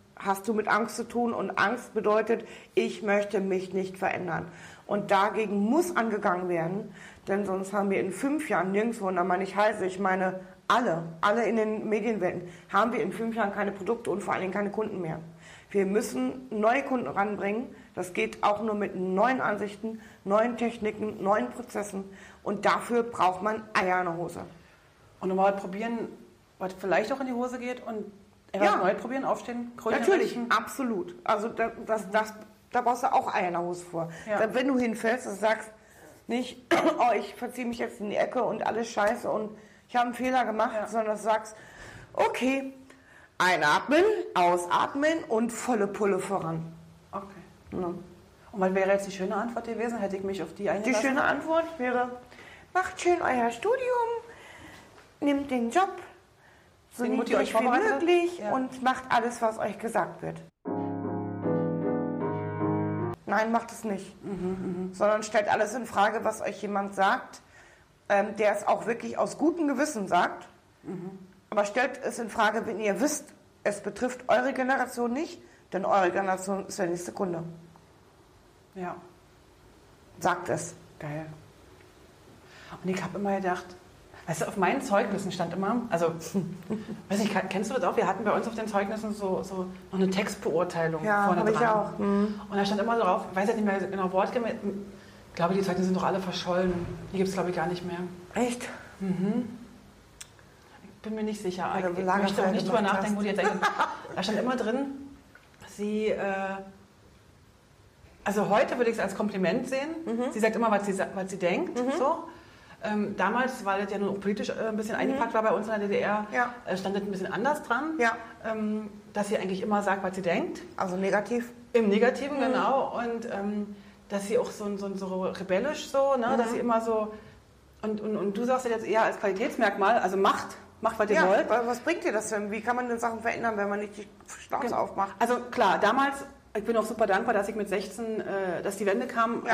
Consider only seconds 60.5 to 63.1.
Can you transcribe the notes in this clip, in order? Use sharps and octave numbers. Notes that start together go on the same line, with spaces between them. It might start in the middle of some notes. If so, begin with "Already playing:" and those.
G#2 F3 G#3 C#4
G#2 F3 G#3 C#4
E3 G#3 B3 D4
E3 G#3 B3 D4
G#2 D#3 G#3
G#2 D#3 G#3
A#2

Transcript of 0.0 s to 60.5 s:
hast du mit Angst zu tun und Angst bedeutet, ich möchte mich nicht verändern. Und dagegen muss angegangen werden, denn sonst haben wir in fünf Jahren nirgendwo, und da meine ich heiße, ich meine alle, alle in den Medienwelten, haben wir in fünf Jahren keine Produkte und vor allen Dingen keine Kunden mehr. Wir müssen neue Kunden ranbringen. Das geht auch nur mit neuen Ansichten, neuen Techniken, neuen Prozessen. Und dafür braucht man Eier in der Hose. Und nochmal probieren, was vielleicht auch in die Hose geht und etwas Ja. neu probieren, aufstehen, Krönchen Natürlich, richten. absolut. Also das, das, das, da brauchst du auch Eier in der Hose vor. Ja. Wenn du hinfällst und sagst, nicht, oh, ich verziehe mich jetzt in die Ecke und alles scheiße und ich habe einen Fehler gemacht, Ja. sondern du sagst, okay, einatmen, ausatmen und volle Pulle voran. Okay. Ne? Und was wäre jetzt die schöne Antwort gewesen? Hätte ich mich auf die Die eingelassen? schöne Antwort wäre, macht schön euer Studium, nimmt den Job, so Den niedrig euch wie möglich Ja. und macht alles, was euch gesagt wird.